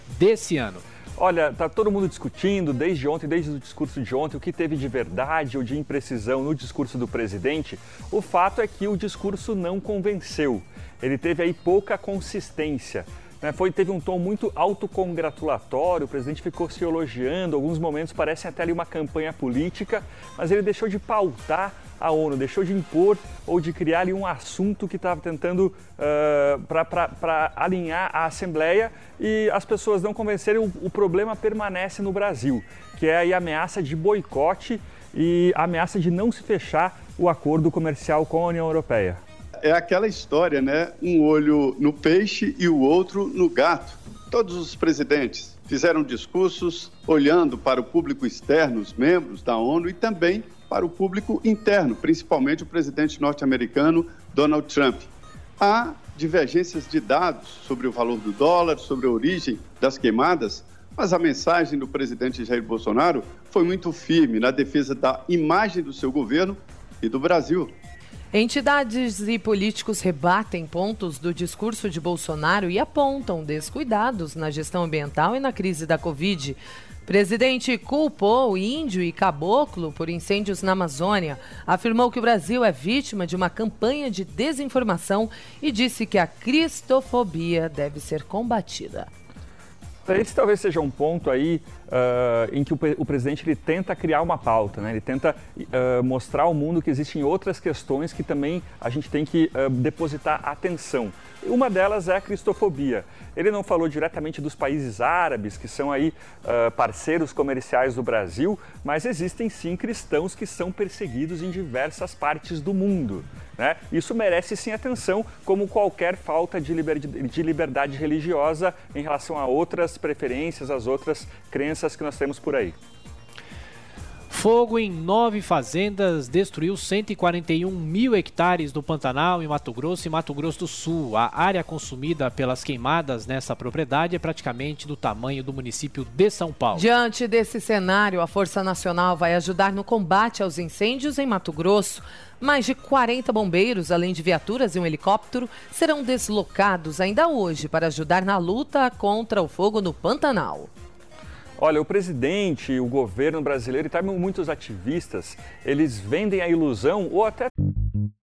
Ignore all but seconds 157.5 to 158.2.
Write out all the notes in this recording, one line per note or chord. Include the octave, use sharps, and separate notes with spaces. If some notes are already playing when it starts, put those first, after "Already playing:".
G2 D3
G#1
G#2